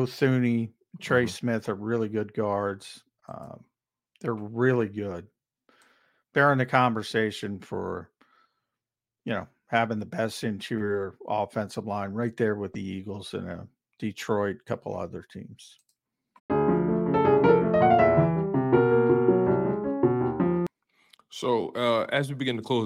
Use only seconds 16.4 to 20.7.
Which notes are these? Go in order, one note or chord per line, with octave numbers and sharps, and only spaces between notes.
D2 G#4
F3
A3
C#3
A4
C2 G#4
F3 A#4
A4
A3
D#5
A#2 F#5
F5
E2 E5
E3
G3
C3
B2 A#4
A#3
B2
F#3
C2
G#3
C#4
B2
D#2
F3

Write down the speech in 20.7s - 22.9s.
So uh, as we begin to close